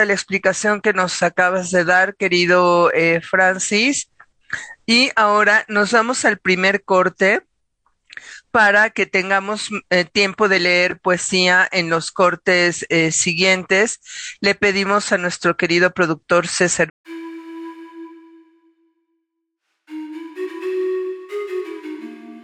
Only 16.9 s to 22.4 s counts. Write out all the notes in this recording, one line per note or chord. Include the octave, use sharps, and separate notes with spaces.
E4
D#4
E4
F#4
E4
F#4
G#4
F#4
E4
D#4
A#3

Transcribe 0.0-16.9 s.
la explicación que nos acabas de dar, querido eh, Francis. Y ahora nos vamos al primer corte para que tengamos eh, tiempo de leer poesía en los cortes eh, siguientes. Le pedimos a nuestro querido productor César